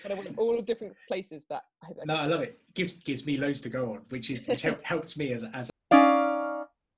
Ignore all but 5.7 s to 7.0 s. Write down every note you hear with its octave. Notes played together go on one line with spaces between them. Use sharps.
C#4 D#4 D5 F5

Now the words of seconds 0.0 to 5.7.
but I went all different places. But I no, I love it. it. Gives gives me loads to go on, which is which helped me as a, as